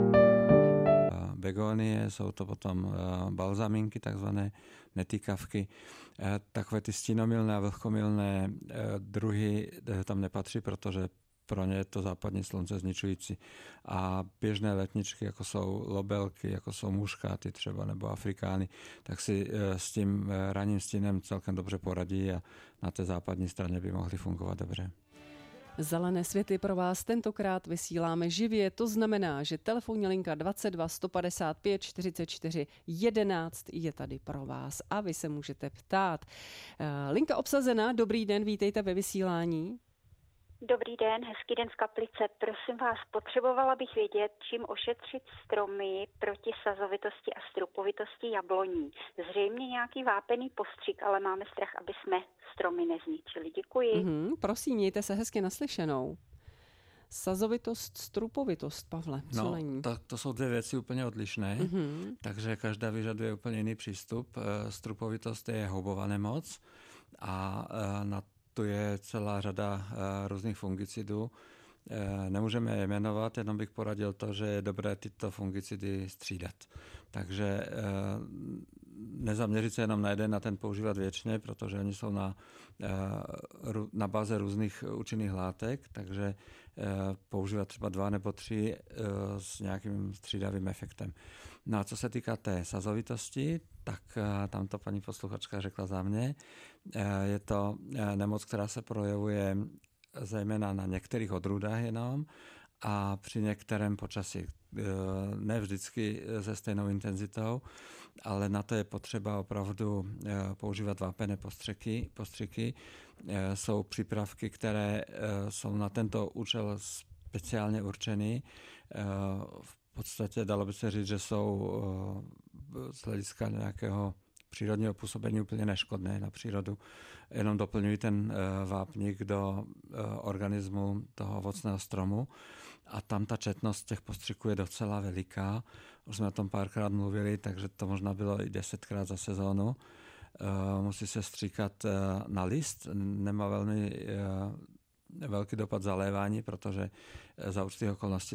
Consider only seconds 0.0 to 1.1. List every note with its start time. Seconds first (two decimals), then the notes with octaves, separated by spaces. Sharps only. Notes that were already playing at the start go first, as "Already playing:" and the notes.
Already playing: A#2 G3 A#3
0.14 D5
0.49 D3 G3 D4 D5
0.86 E5